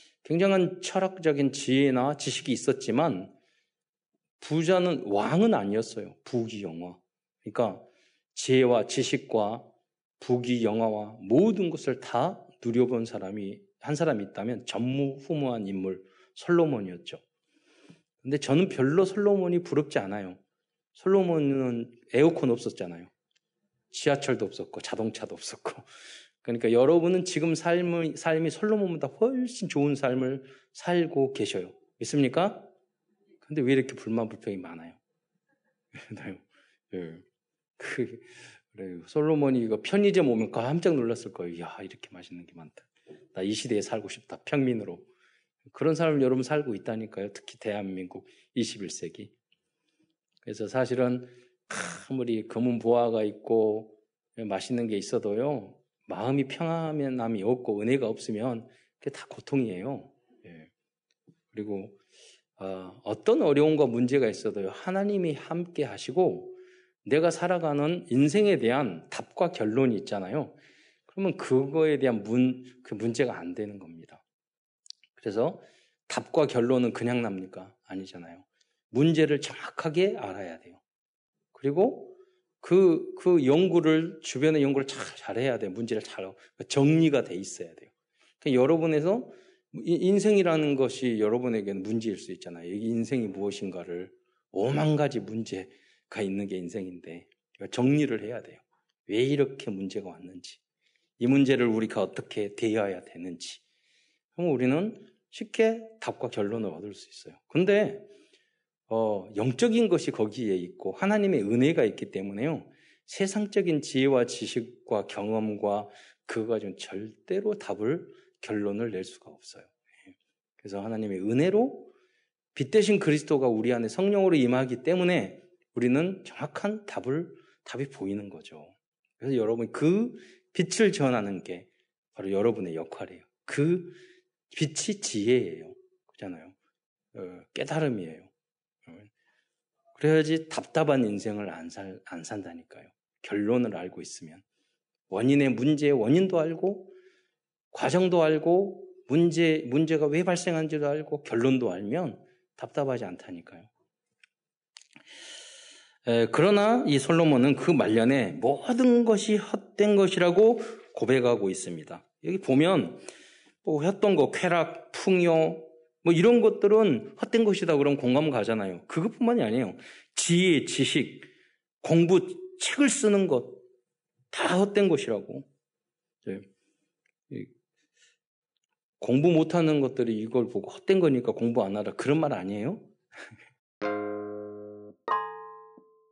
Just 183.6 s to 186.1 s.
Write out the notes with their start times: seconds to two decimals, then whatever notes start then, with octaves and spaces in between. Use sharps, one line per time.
183.82 G#2 C5 F5
185.08 A4 G#5 A#5 C6